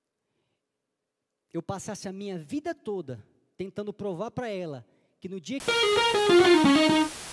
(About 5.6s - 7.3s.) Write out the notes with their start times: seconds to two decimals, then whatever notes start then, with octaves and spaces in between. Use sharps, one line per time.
5.68 A#4
5.83 G#4
5.97 A#4
6.15 G#4
6.30 F4
6.40 F#4
6.44 F4
6.54 D#4
6.65 C#4
6.75 D#4
6.89 D#4